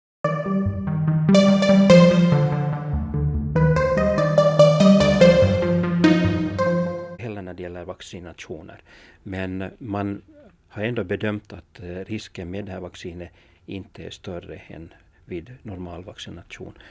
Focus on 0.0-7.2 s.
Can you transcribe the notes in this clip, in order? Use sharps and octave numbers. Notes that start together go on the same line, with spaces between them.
D#3 D5
G3
G2
D#3
D#3
G3
D5
D#3
D5
G3
F3 C5
F3
D3
D3
D3
D2
D3
D2
D#3 B4
D2 C5
G3 D#5
D#3 D5
D#3 D5
D#3 D5
G3 D#5
D2 D5
F3 C5
G2
F3
F3
F3 D#4
G2
G2
C5
F3
F3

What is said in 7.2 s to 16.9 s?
heller när det gäller vaccinationer. Men man har ändå bedömt att eh, risken med det här vaccinet inte är större än vid normal vaccination